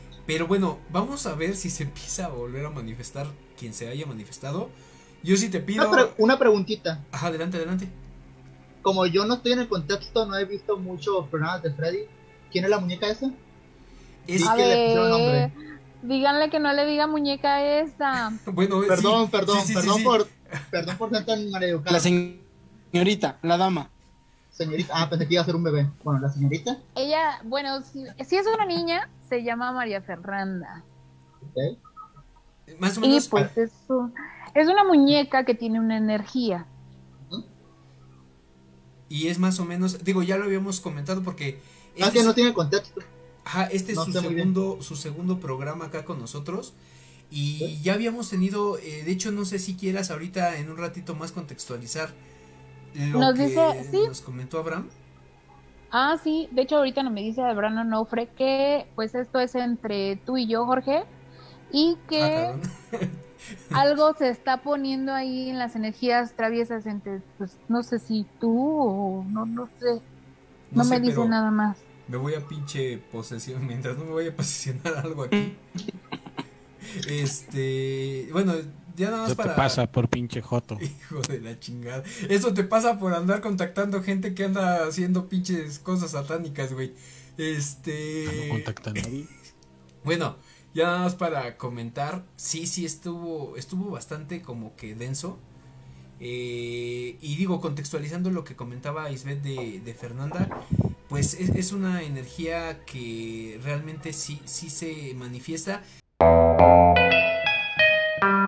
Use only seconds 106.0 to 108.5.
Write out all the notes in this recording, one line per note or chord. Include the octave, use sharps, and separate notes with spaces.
E2
F2
B4
E5
G#5
D#5
G3